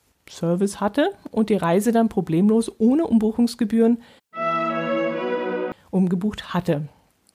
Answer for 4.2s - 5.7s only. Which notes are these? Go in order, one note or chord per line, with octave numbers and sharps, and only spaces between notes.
E3 A#3 E4 E5
C#5
F#3 B3 D#4 B4